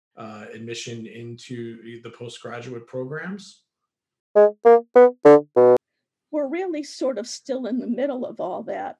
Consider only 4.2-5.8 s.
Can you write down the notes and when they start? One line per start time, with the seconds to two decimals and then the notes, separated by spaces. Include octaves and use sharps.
4.36 G#3
4.65 A#3
4.96 B3
5.25 D3
5.56 B2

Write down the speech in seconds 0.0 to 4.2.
uh, admission into the postgraduate programs?